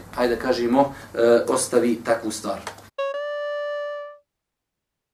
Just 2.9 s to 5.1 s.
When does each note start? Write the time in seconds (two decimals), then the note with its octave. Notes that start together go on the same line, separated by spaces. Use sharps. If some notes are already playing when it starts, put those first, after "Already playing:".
2.99 C#5
3.14 D5